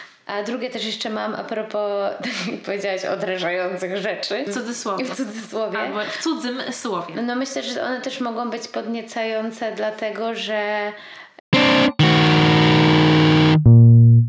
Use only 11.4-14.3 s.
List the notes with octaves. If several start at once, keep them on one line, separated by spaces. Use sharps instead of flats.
C4 D4
D#3 F#4
A#2